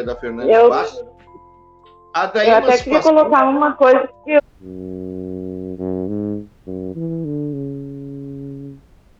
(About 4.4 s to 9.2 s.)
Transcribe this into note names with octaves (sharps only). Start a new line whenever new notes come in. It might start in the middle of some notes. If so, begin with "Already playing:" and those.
F#2
F#2
G#2
F#2
E3
D3
C#3